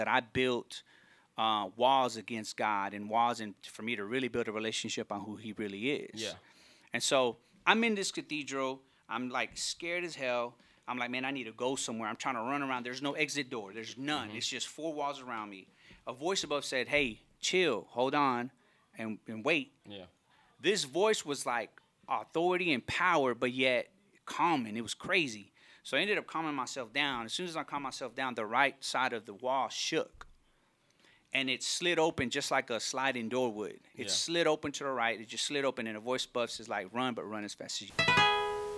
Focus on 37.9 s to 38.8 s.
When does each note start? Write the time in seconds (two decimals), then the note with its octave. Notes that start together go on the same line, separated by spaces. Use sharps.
37.99 E5
38.08 B4
38.17 G#4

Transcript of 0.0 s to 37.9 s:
that I built uh, walls against God and walls, and for me to really build a relationship on who He really is. Yeah. And so I'm in this cathedral. I'm like scared as hell. I'm like, man, I need to go somewhere. I'm trying to run around. There's no exit door. There's none. It's just four walls around me. A voice above said, "Hey, chill, hold on, and and wait." Yeah. this voice was like authority and power, but yet calming. It was crazy. So I ended up calming myself down. As soon as I calmed myself down, the right side of the wall shook. And it slid open just like a sliding door would. It Yeah. slid open to the right. It just slid open, and a voice above says like, "Run, but run as fast as